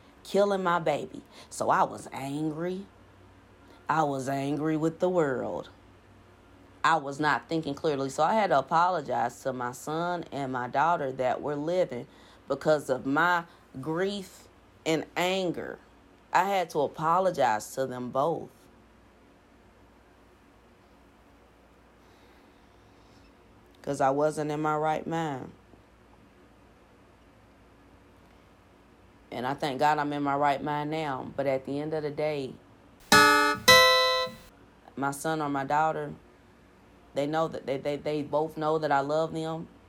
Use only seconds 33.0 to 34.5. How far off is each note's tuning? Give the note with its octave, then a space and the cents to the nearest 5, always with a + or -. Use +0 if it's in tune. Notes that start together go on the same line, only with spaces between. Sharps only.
D4 +0 G#4 +45
C5 -35 E5 +0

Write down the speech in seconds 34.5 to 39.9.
my son or my daughter, they know that they, they, they both know that I love them.